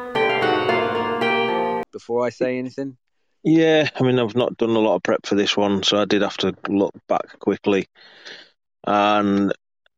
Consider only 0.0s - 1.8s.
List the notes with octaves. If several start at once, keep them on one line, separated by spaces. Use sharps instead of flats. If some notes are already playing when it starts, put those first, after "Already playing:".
Already playing: B3
D3 G4 G5
F5
G#2 F#4 F#5
A#3 F4 F5
A#3
A#3 G4 G5
F3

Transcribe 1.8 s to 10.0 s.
before I say anything. Yeah, I mean, I've not done a lot of prep for this one, so I did have to look back quickly. And